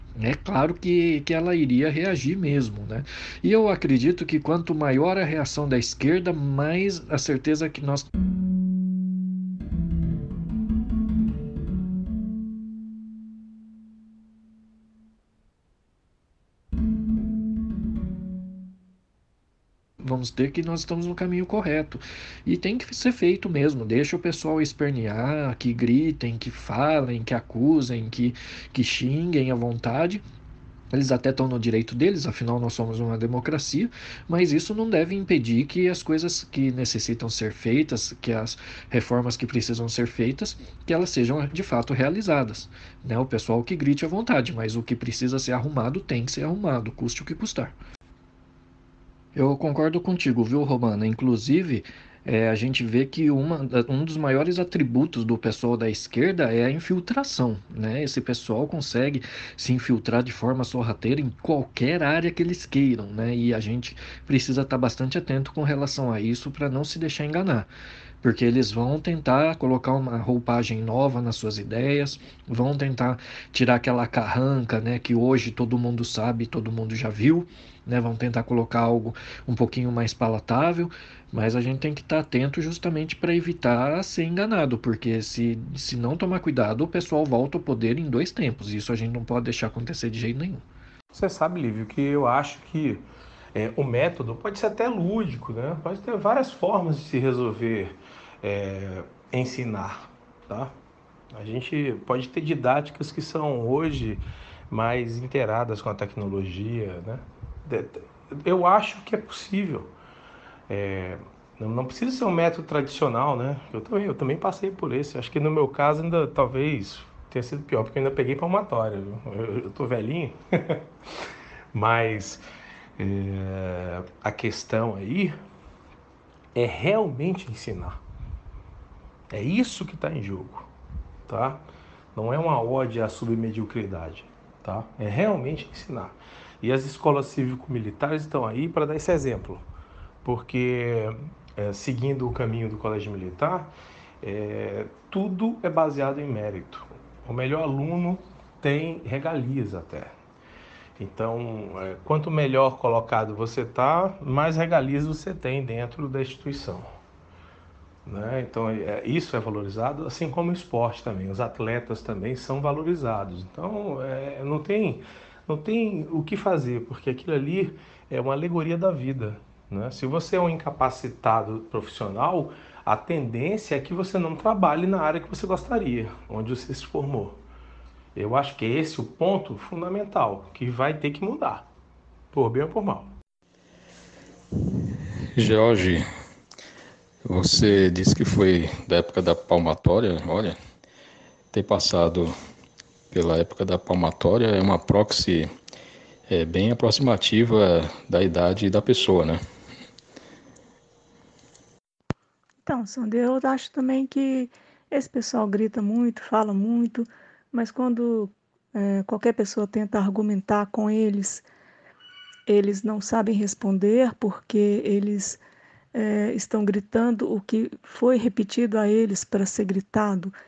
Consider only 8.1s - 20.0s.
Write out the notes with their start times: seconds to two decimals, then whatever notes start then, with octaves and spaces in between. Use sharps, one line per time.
8.14 F#3
9.60 D3
9.72 E3
9.91 E3
10.02 B2
10.11 D3
10.30 E3
10.49 A3
10.69 B3
10.89 A3
11.09 E3
11.19 E3
11.28 D3
11.56 E3
11.67 F#3
12.06 A3
16.72 B3
16.77 A3
17.09 B3
17.17 A3
17.56 A3
17.70 F#3
17.83 E3
17.96 F#3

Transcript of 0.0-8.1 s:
é claro que, que ela iria reagir mesmo, né? E eu acredito que quanto maior a reação da esquerda, mais a certeza que nós